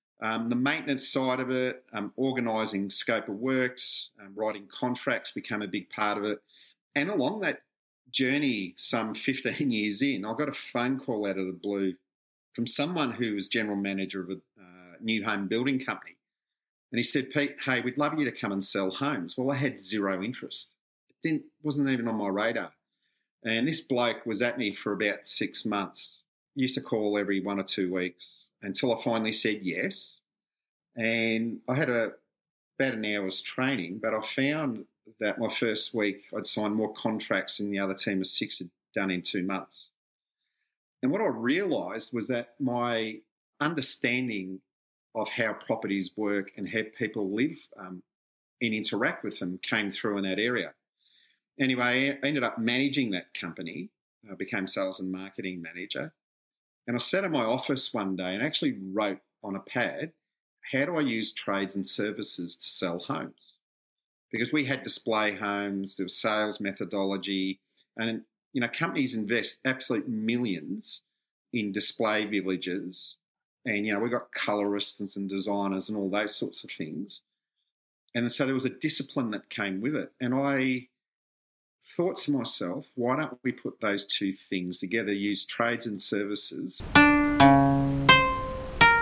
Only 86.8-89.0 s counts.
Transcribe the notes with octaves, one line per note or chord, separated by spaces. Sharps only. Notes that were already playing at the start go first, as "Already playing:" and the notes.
D4
C#3
C5
A#4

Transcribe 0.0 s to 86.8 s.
um, the maintenance side of it, um, organising scope of works, um, writing contracts became a big part of it. And along that journey, some 15 years in, I got a phone call out of the blue from someone who was general manager of a uh, new home building company. And he said, Pete, hey, we'd love you to come and sell homes. Well, I had zero interest. It didn't, wasn't even on my radar. And this bloke was at me for about six months. Used to call every one or two weeks until I finally said yes. And I had a about an hour's training, but I found that my first week I'd signed more contracts than the other team of six had done in two months. And what I realised was that my understanding of how properties work and how people live um, and interact with them came through in that area. Anyway, I ended up managing that company. I became sales and marketing manager. And I sat in my office one day and actually wrote on a pad, how do I use trades and services to sell homes? Because we had display homes, there was sales methodology, and you know, companies invest absolute millions in display villages. And, you know, we've got colorists and designers and all those sorts of things. And so there was a discipline that came with it. And I thought to myself, why don't we put those two things together, use trades and services